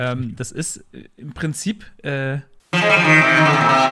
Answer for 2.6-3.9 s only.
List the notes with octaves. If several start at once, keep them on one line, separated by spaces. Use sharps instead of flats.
F3
G#3
G3
F3
D#3
C3
D#3
D3
C3
A#2
C3